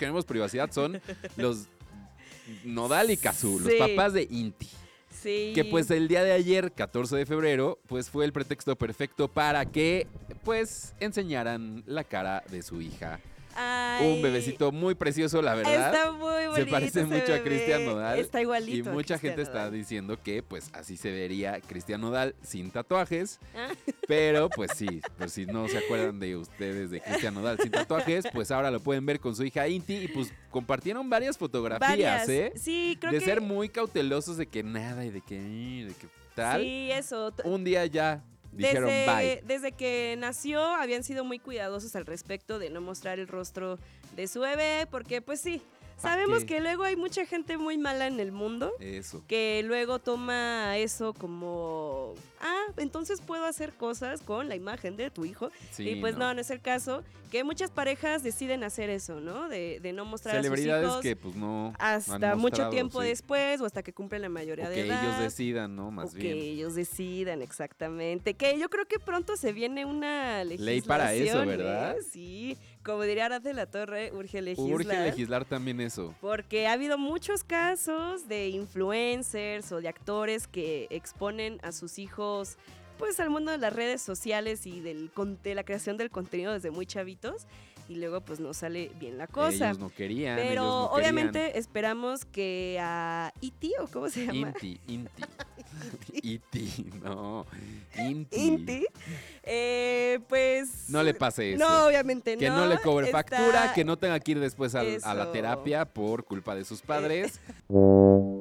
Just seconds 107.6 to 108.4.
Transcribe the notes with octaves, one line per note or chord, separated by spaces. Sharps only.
G2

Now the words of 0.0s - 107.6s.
queremos privacidad, son los Nodal y Kazú, los Sí. papás de Inti. Que pues el día de ayer, 14 de febrero, pues fue el pretexto perfecto para que pues enseñaran la cara de su hija. Ay, Un bebecito muy precioso, la verdad. Está muy bonito. se parece mucho a. Cristian Nodal. Está igualito. Y mucha gente está diciendo que pues así se vería Cristian Nodal sin tatuajes. Ah, Pero pues sí, pues si no se acuerdan de ustedes de Cristian Nodal sin tatuajes, pues ahora lo pueden ver con su hija Inti y pues compartieron varias fotografías, varias. ¿eh? Sí, creo de que. ser muy cautelosos de que nada y de que, de que tal. Sí, eso. Un día ya dijeron Desde, bye. desde que nació habían sido muy cuidadosos al respecto de no mostrar el rostro de su bebé, porque pues sí, ¿Pa sabemos qué? que luego hay mucha gente muy mala en el mundo. Eso. que luego toma eso como, ah, entonces puedo hacer cosas con la imagen de tu hijo. Sí, y pues no. no, es el caso. Que muchas parejas deciden hacer eso, ¿no? De, de no mostrar a sus Celebridades hijos que pues no. hasta mucho tiempo sí. después o hasta que cumplen la mayoría O de que edad. ellos decidan, ¿no? Más o bien. que ellos decidan, exactamente. Que yo creo que pronto se viene una legislación. Ley para eso, ¿eh? ¿verdad? Sí, como diría Arad de la Torre, urge legislar. Urge legislar también eso. Porque ha habido muchos casos de influencers o de actores que exponen a sus hijos pues al mundo de las redes sociales y del de la creación del contenido desde muy chavitos y luego pues no sale bien la cosa. Ellos no querían. Pero ellos no obviamente esperamos que a Iti o cómo se llama Inti, Inti. Inti, no. Inti. Inti, eh, pues No le pase eso. No, obviamente Que no. no le cobre Está- factura, que no tenga que ir después al- a la terapia por culpa de sus padres,